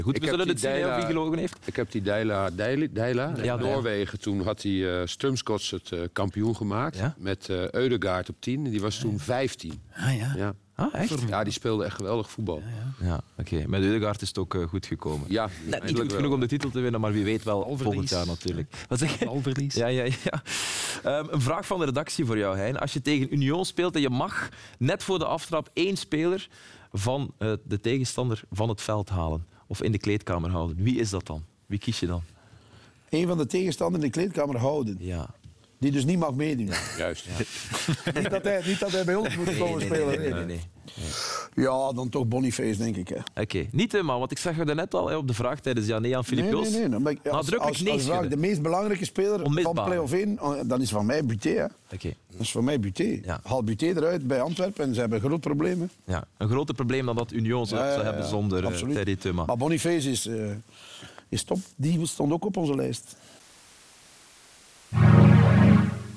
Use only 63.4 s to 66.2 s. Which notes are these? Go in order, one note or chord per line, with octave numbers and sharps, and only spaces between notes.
F#2 A#2 D#3 F#3 G#3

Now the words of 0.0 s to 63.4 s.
Goed, ik we zullen het zien of hij gelogen heeft. Ik heb die Deila, Deila, Deila ja, Noorwegen. Toen had hij uh, Strumskots het uh, kampioen gemaakt. Ja? Met uh, Eudegaard op 10. Die was toen 15. Ah ja. Ja. Ah, echt? Ja, die speelde echt geweldig voetbal. Ja, ja. ja oké. Okay. Met Eudegaard is het ook uh, goed gekomen. Ja, Net niet goed genoeg om de titel te winnen, maar wie weet wel volgend jaar natuurlijk. Wat zeg je? Alverlies. Ja, ja, ja. Um, een vraag van de redactie voor jou, Hein. Als je tegen Union speelt en je mag net voor de aftrap één speler van uh, de tegenstander van het veld halen of in de kleedkamer houden, wie is dat dan? Wie kies je dan? Eén van de tegenstander in de kleedkamer houden? Ja. Die dus niet mag meedoen. Juist. Ja. niet, dat hij, niet dat hij bij ons moet komen nee, spelen. Nee, nee, nee, Ja, dan toch Boniface, denk ik. Oké, okay. niet helemaal, want ik zag je net al hè, op de vraag tijdens Jané aan Filip Nee, nee, nee. nee. Als, Nadrukkelijk als, als vraag, de meest belangrijke speler van play-off 1, dan is van mij Buté. Oké. Okay. Dat is voor mij Buté. Ja. Haal Buté eruit bij Antwerpen en ze hebben een groot probleem. Ja, een groter probleem dan dat Union zou, ja, hebben zonder uh, Terry Thuma. Maar Boniface is, uh, is top. Die stond ook op onze lijst.